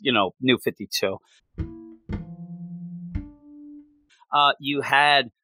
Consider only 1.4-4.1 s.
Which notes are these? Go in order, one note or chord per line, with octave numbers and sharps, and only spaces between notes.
A#3 E4
E3 F3
D4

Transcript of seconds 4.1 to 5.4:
uh, you had.